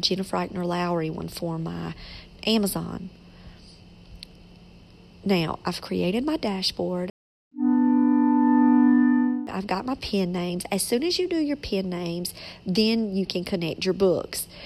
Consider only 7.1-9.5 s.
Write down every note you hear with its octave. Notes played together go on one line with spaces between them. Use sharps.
B3 D4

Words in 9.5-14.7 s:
I've got my pen names. As soon as you do your pen names, then you can connect your books.